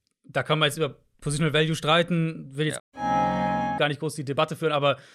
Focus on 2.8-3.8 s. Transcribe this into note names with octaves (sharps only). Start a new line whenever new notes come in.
D#2 C#3 F#3 C4 D#4 G#5
G#5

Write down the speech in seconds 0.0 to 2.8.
da kann man jetzt über Positional Value streiten, will jetzt ja.